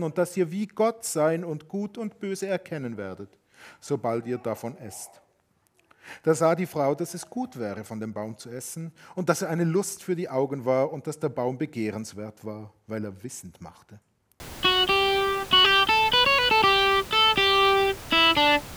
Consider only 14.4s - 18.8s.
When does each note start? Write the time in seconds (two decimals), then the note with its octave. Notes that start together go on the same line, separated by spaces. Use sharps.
14.64 F#4
14.89 G4
15.53 F#4
15.64 G4
15.89 A4
16.13 B4
16.26 C#5
16.38 B4
16.51 A4
16.64 G4
17.13 A4
17.38 G4
18.12 E4
18.37 D4